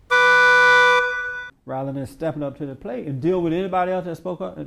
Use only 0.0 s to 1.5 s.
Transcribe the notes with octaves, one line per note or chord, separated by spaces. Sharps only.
B4 D6